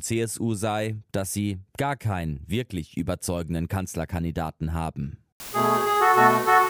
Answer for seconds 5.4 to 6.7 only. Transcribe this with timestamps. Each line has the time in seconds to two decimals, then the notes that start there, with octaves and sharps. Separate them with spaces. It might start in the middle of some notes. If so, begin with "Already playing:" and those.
5.54 B2 A3 G#4
5.70 G#4
5.86 G#4
6.00 F#4 A4
6.16 B2 A3 F#4 A4
6.46 F#4 A4